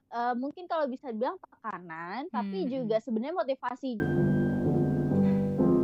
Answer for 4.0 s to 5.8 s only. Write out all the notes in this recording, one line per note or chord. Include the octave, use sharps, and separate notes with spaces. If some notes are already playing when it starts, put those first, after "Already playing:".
Already playing: G1 F2 D3 G#3 G6
G1
F2 D3 G#3
G2
F3 G#3 C4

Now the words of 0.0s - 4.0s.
eh, mungkin kalau bisa dibilang tekanan, tapi Hmm, juga sebenarnya motivasi